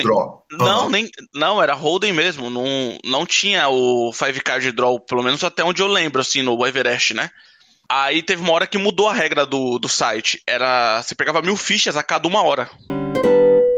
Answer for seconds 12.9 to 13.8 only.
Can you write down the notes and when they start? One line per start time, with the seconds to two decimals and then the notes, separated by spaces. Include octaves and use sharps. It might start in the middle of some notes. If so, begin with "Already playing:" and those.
Already playing: D3 G3 C#4
13.15 C5
13.23 D#3 G3 B3 D4 B4